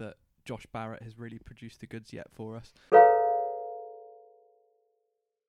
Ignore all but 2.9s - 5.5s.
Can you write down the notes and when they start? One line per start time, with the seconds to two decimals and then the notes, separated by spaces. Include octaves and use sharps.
2.92 G#4 A4 B4 C#5 F5 A#5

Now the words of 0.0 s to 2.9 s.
that Josh Barrett has really produced the goods yet for us.